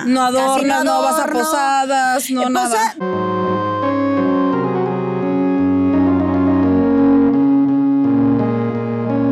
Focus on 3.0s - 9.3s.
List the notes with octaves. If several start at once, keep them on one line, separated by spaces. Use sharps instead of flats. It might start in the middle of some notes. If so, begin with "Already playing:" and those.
Already playing: F#3 C5
G#2
G#2
C#4 C#5
F#3 C5
C3 A#4
G#4
F#4
F#3 G#4
C#4
F#2
F#2 D#4
F4
D#4
C#4
F4
D#4
A#3
C#3
C#3
C#3
A#2
G#3
A#2
C#4